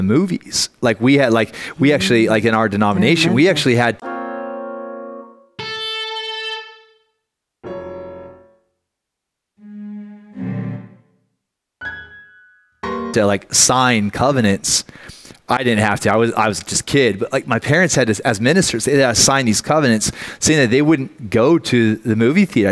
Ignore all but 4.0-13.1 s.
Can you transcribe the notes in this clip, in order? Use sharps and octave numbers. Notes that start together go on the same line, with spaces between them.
A#3 C4 F4 C#5
A4
F1 F3 F#3 C#5
G#3
A#2 D3 F#3 G3 C4
F#6 G#6
G3 A#3 B4 C6 C#6 A#6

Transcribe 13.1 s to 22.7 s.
to like sign covenants i didn't have to. I was i was just a kid. But like my parents had to as ministers they had to sign these covenants saying that they wouldn't go to the movie theater.